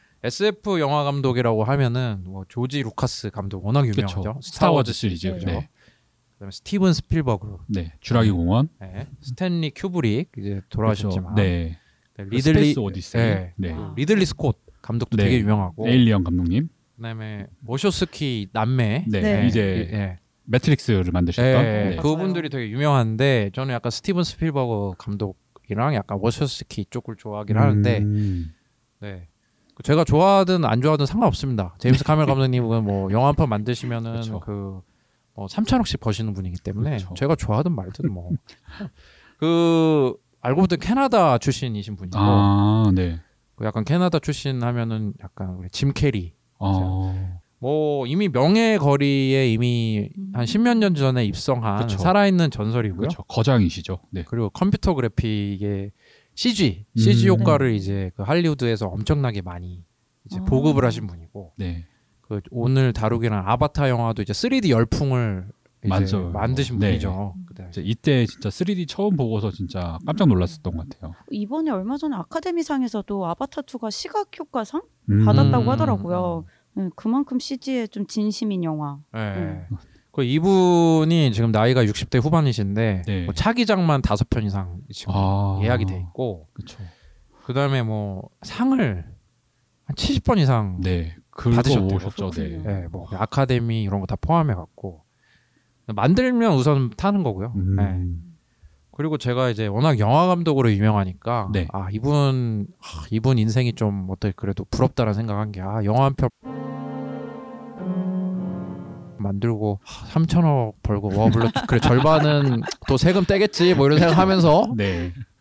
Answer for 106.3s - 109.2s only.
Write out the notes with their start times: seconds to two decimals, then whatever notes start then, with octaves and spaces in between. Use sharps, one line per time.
106.44 D3 A3 A#3 C4
107.75 F3 F#3 G#3
108.35 G2 A#2 C#3 F3 A3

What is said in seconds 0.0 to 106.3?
SF 영화 감독이라고 하면은 뭐 조지 루카스 감독 워낙 유명하죠. 그쵸. 스타워즈 시리즈. 시리즈죠. 네. 그다음에 스티븐 스필버그, 네. 주라기 공원. 네. 스탠리 큐브릭 이제 돌아가셨지만. 네. 네, 그 리들리 스페이스 오디세이. 네. 네. 아. 리들리 스콧 감독도 네. 되게 유명하고 에일리언 감독님. 그다음에 워쇼스키 남매 네. 네. 이제 예. 매트릭스를 만드셨던. 예, 네. 그분들이 되게 유명한데 저는 약간 스티븐 스필버그 감독이랑 약간 워쇼스키 쪽을 좋아하긴 하는데 음. 네. 그 제가 좋아하든 안 좋아하든 상관없습니다. 제임스 카메론 감독님은 뭐 영화 한 편 만드시면은 그쵸. 그뭐 3천억씩 버시는 분이기 때문에 그쵸. 제가 좋아하든 말든 뭐 그 알고 보니 캐나다 출신이신 분이고 아, 네. 그 약간 캐나다 출신 하면은 약간 우리 짐 캐리 어. 뭐 이미 명예 거리에 이미 한 십몇 년 전에 입성한 그쵸. 살아있는 전설이고요. 그렇죠. 거장이시죠. 네. 그리고 컴퓨터 그래픽의 CG, CG 음. 효과를 이제 그 할리우드에서 엄청나게 많이 이제 아. 보급을 하신 분이고 네. 그 오늘 다루기는 아바타 영화도 이제 3D 열풍을 이제. 만드신 네. 분이죠. 이제 이때 진짜 3D 처음 보고서 진짜 깜짝 놀랐었던 것 같아요. 이번에 얼마 전에 아카데미상에서도 아바타 2가 시각 효과상 음. 받았다고 음. 하더라고요. 네, 그만큼 CG에 좀 진심인 영화. 네. 음. 그 이분이 지금 나이가 60대 후반이신데 네. 뭐 차기작만 다섯 편 이상 지금 아. 예약이 돼 있고 그렇죠. 그다음에 뭐 상을 한 70번 이상 네. 받으셨대요. 오셨죠. 네. 예, 뭐 아카데미 이런 거 다 포함해 갖고 만들면 우선 타는 거고요. 음. 예. 그리고 제가 이제 워낙 영화 감독으로 유명하니까 네. 아 이분 아, 이분 인생이 좀 어때 그래도 부럽다라는 생각한 게 아 영화 한 편